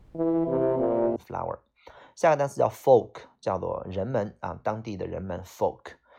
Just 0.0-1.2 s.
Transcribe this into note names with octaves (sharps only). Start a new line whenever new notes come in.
E3
C3
A#2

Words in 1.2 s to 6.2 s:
flower。下个单词叫 folk，叫做人们啊，当地的人们 folk。